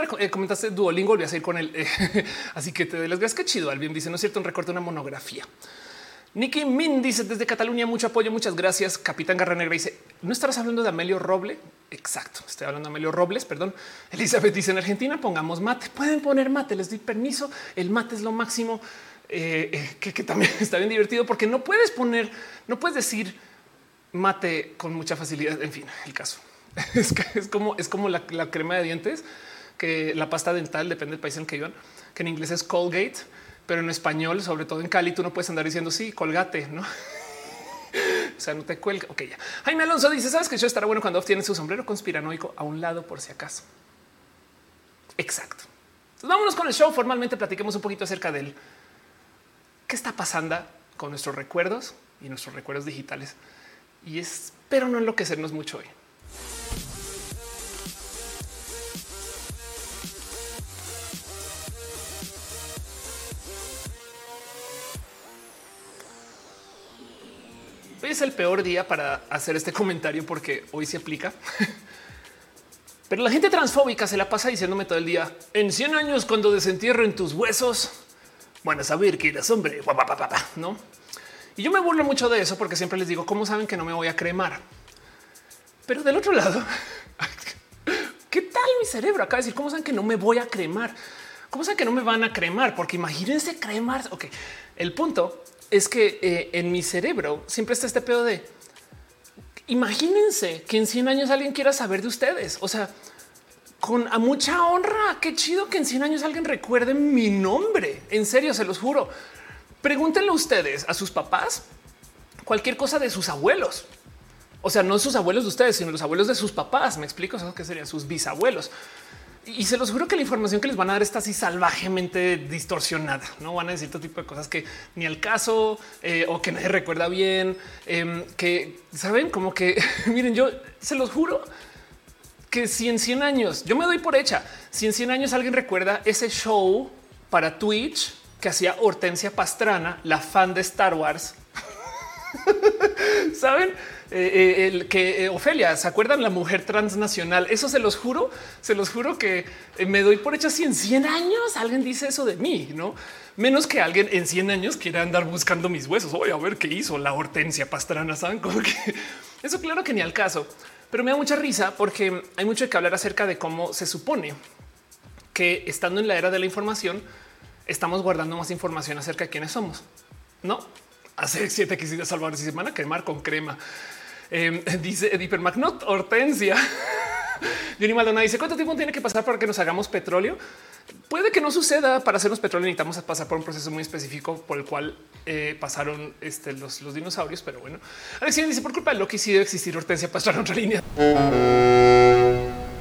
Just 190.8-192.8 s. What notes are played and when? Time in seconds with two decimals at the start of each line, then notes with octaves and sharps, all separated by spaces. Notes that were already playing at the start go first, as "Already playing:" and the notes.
190.98 D3
191.14 C#3
191.30 B2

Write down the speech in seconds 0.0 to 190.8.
eh, comentaste Duolingo, volví a seguir con él. así que te doy las gracias. Qué chido. Alguien dice, no es cierto, un recorte, una monografía. Nicky Min dice desde Cataluña, mucho apoyo, muchas gracias. Capitán Garra Negra dice, ¿no estarás hablando de Amelio Roble? Exacto, estoy hablando de Amelio Robles, perdón. Elizabeth dice, en Argentina pongamos mate. Pueden poner mate, les doy permiso. El mate es lo máximo, eh, eh, que también está bien divertido porque no puedes poner, no puedes decir mate con mucha facilidad. En fin, el caso es que es como es como la, crema de dientes que la pasta dental depende del país en que vivan, que en inglés es Colgate, pero en español, sobre todo en Cali, tú no puedes andar diciendo sí, colgate, no? o sea, no te cuelga. Ok, ya. Jaime Alonso dice: Sabes que yo estará bueno cuando obtiene su sombrero conspiranoico a un lado por si acaso. Exacto. Entonces, vámonos con el show. Formalmente platiquemos un poquito acerca del qué está pasando con nuestros recuerdos y nuestros recuerdos digitales y espero no enloquecernos mucho hoy. Hoy es el peor día para hacer este comentario porque hoy se aplica. Pero la gente transfóbica se la pasa diciéndome todo el día en 100 años cuando desentierren tus huesos. Van a saber que eras hombre, no? Y yo me burlo mucho de eso porque siempre les digo, ¿cómo saben que no me voy a cremar? Pero del otro lado, ¿qué tal mi cerebro? Acá decir, ¿cómo saben que no me voy a cremar? ¿Cómo saben que no me van a cremar? Porque imagínense cremar. Ok, el punto es que eh, en mi cerebro siempre está este pedo de imagínense que en 100 años alguien quiera saber de ustedes. O sea, con a mucha honra. Qué chido que en 100 años alguien recuerde mi nombre. En serio, se los juro. Pregúntenle ustedes a sus papás cualquier cosa de sus abuelos. O sea, no sus abuelos de ustedes, sino los abuelos de sus papás. Me explico eso que serían sus bisabuelos. Y se los juro que la información que les van a dar está así salvajemente distorsionada. No van a decir todo tipo de cosas que ni al caso eh, o que nadie recuerda bien, em, que saben como que miren, yo se los juro que si en 100 años yo me doy por hecha, si en 100 años alguien recuerda ese show para Twitch que hacía Hortensia Pastrana, la fan de Star Wars. Saben eh, eh, que eh, Ofelia se acuerdan la mujer transnacional. Eso se los juro, se los juro que me doy por hecho si en 100 años alguien dice eso de mí, no menos que alguien en 100 años quiera andar buscando mis huesos. Voy a ver qué hizo la Hortensia Pastrana. Saben como que eso, claro que ni al caso, pero me da mucha risa porque hay mucho que hablar acerca de cómo se supone que estando en la era de la información, estamos guardando más información acerca de quiénes somos. No hace siete quisiera salvar y semana quemar con crema. Eh, dice Ediper McNutt, Hortensia. Johnny Maldonado dice cuánto tiempo tiene que pasar para que nos hagamos petróleo. Puede que no suceda para hacernos petróleo. Necesitamos pasar por un proceso muy específico por el cual eh, pasaron este, los, los, dinosaurios. Pero bueno, Alexia dice por culpa de Loki sí debe existir Hortensia para estar en otra línea